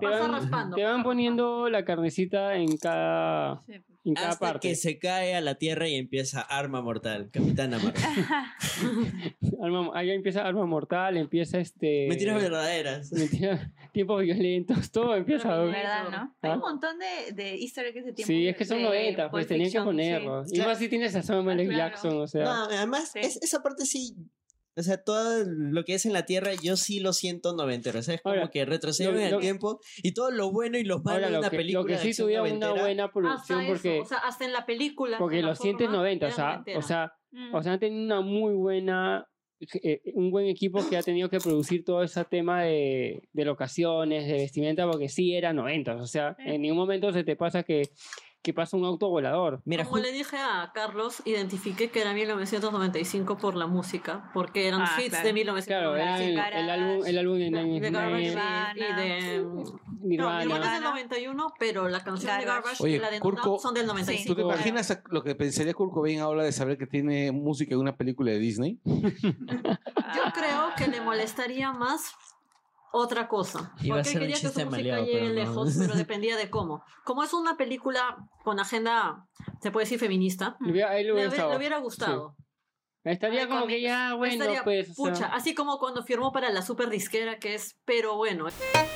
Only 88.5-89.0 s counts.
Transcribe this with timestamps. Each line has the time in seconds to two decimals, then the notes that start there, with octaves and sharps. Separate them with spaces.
88.59 C5
88.74 D#4 D#5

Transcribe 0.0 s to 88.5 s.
te van, raspando. te van poniendo la carnecita en cada, Sí. En cada Hasta parte. que se cae a la tierra y empieza Arma Mortal, Capitana Marvel. Ahí empieza arma mortal, empieza este. Mentiras verdaderas. mentira- tiempos violentos, todo empieza. ¿Verdad, no? Hay ¿Ah? un montón de, de easter eggs de tiempo. Sí, es que son de 90, pues tenían que ponerlo. sí. Y más si tienes a Samuel L. Claro. Jackson, o sea. No, además, Sí. es- esa parte sí. O sea, todo lo que es en la Tierra, yo sí lo siento noventero. O sea, es como Ahora, que retroceden en el lo- tiempo y todo lo bueno y lo malo Ahora, de lo una que, película. lo que sí tuvieron una buena Hasta producción eso, porque, o sea, hasta en la película. porque lo sientes 90, o sea, o sea, Mm. o sea, han tenido una muy buena, eh, un buen equipo que ha tenido que producir todo ese tema de, de locaciones, de vestimenta, porque sí era 90, o sea, en ningún momento se te pasa que, que pasa un auto volador. Mira, Como le dije a Carlos, identifiqué que era 1995 por la música, porque eran Ah, hits claro. de Claro, era el, 1995. El álbum, el álbum de de Nine Garbage y de... No, Nirvana. Nirvana es del Nirvana. 91, pero la canción de Garbage. Oye, y la de No Kurko- son del ¿Tú 95. te imaginas lo que pensaría Kurt Cobain ahora de saber que tiene música en una película de Disney? Yo creo que le molestaría más otra cosa. Iba Porque quería que su música maleado, llegue pero no. lejos, pero dependía de cómo. Como es una película con agenda, se puede decir feminista, Le hubiera- él le hubiera le hubiera gustado. Estaría Hay como que ya, bueno, Estaría, pues. o sea, pucha, así como cuando firmó para la super disquera, que es, pero bueno,